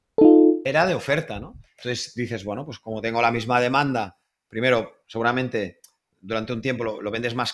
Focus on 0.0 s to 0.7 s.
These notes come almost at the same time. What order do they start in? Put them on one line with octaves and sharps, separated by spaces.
A4 D#4 F4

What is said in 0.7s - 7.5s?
era de oferta, ¿no? Entonces dices, bueno, pues como tengo la misma demanda, primero, seguramente durante un tiempo lo, vendes más